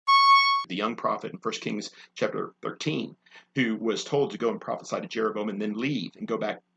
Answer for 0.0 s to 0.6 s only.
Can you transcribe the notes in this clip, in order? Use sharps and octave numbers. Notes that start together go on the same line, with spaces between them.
C#6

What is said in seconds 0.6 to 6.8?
The young prophet in 1 Kings chapter 13, who was told to go and prophesy to Jeroboam and then leave and go back